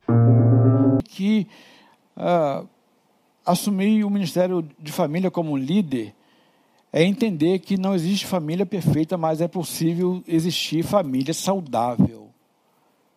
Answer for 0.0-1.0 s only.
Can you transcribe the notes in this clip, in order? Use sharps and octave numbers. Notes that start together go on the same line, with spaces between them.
A#2
C3
A#2
C3
C3
C#3
C3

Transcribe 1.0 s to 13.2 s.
que ah, assumir o Ministério de Família como líder é entender que não existe família perfeita, mas é possível existir família saudável.